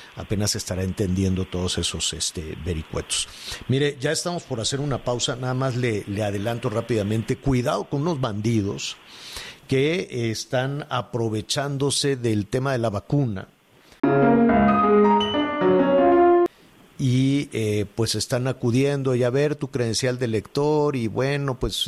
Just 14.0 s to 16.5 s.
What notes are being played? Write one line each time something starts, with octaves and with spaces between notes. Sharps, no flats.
C#3
A#3
C#2
D#6
G#3
A#5
F#7
D4
F#3
C#4
F4
F4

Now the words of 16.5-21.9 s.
y eh, pues están acudiendo y a ver tu credencial de lector y bueno pues